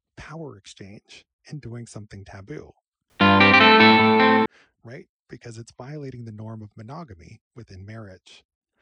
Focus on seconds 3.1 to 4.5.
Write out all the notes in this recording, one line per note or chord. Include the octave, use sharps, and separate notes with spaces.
G2 F4
C4 G4
G4
A3 A4
A2 A4
A2
C4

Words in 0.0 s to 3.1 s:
power exchange, and doing something taboo,